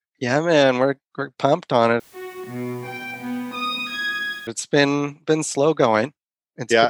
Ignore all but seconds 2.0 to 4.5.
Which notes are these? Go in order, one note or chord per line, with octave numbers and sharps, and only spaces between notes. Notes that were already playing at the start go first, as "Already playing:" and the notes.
F#4
B2
G5
B3
D#6
G#6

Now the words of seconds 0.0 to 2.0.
Yeah, man, we're we're pumped on it.